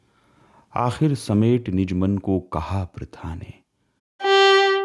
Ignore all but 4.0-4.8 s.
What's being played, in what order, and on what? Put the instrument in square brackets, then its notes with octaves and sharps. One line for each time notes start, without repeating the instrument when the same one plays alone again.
[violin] G4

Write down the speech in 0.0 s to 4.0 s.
आखिर समेट निज मन को कहा प्रथा ने